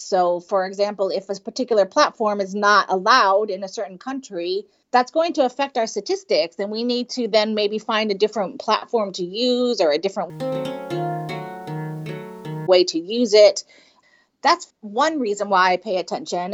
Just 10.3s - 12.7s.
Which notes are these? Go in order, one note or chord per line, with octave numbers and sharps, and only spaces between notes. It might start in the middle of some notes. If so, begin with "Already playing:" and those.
Already playing: D#3
C4
F#3 A3
C#4
D#3 F4
F#3 A3 F#4
D#3
F#3 A3
D#3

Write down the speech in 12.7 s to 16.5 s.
way to use it. That's one reason why I pay attention.